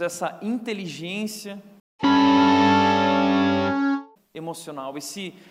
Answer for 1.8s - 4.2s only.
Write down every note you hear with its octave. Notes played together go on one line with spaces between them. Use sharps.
G2 C#4 A4 B5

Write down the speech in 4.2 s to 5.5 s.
emocional, esse,